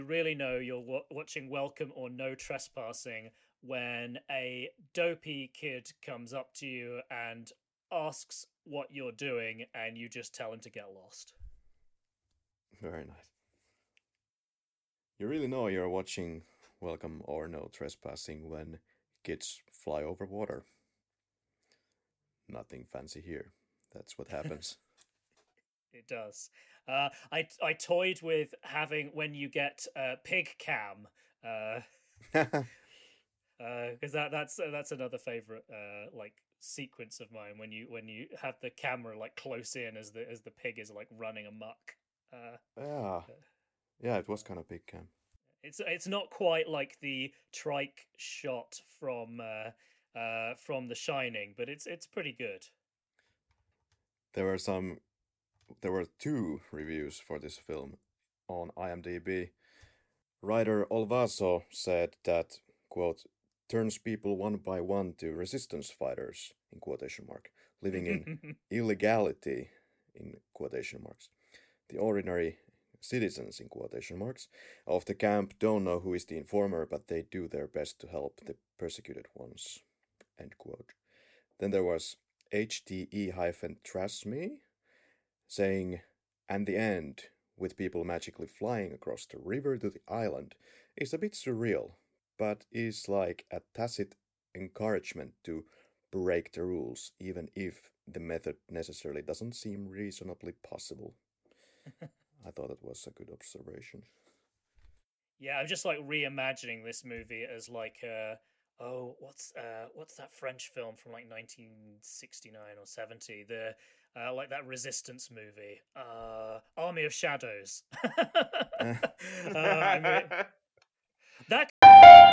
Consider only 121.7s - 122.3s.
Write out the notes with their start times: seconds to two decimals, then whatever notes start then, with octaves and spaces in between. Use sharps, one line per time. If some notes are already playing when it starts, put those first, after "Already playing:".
121.82 G5
122.03 F5